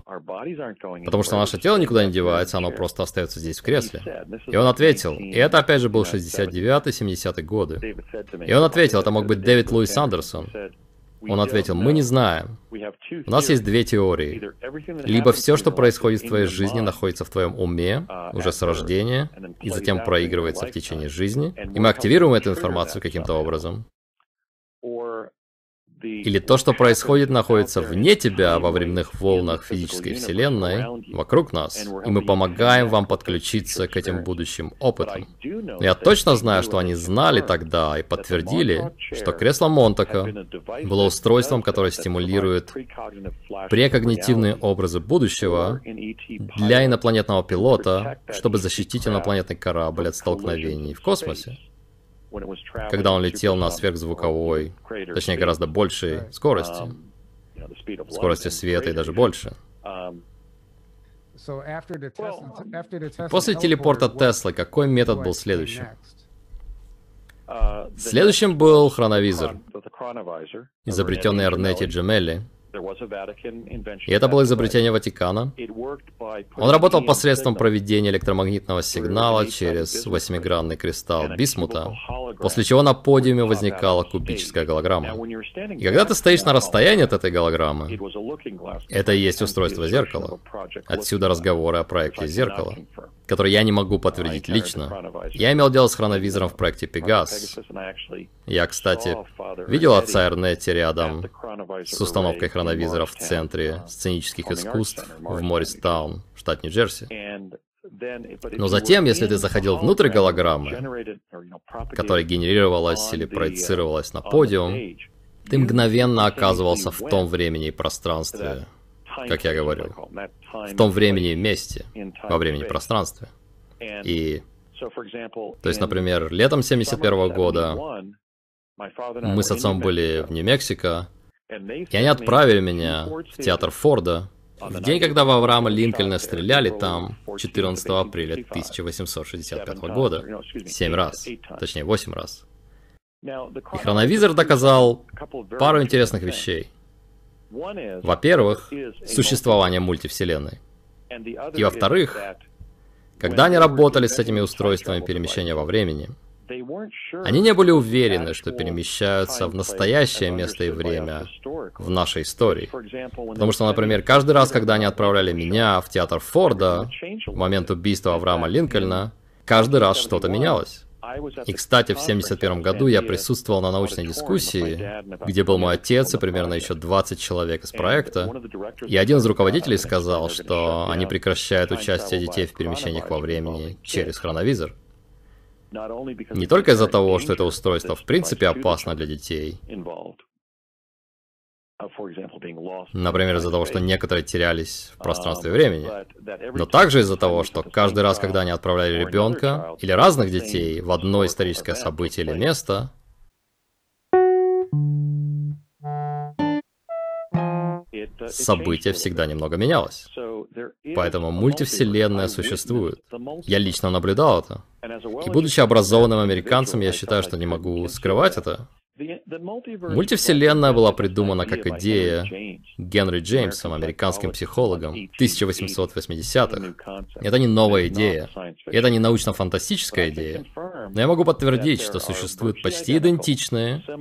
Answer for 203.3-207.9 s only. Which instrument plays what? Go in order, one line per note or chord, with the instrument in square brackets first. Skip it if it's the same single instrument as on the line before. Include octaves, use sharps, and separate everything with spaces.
[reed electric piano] F#4
D3
[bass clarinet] D3
[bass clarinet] D#3 [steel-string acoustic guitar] D4
[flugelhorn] E5
[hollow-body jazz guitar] E3 D#5 G#5 [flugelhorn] F3